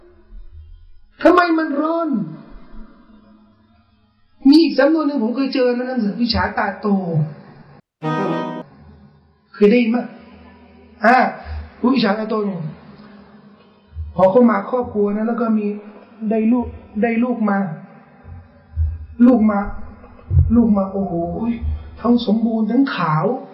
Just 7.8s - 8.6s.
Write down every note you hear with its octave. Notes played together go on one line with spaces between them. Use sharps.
D#3 B3 D#4
G3
E3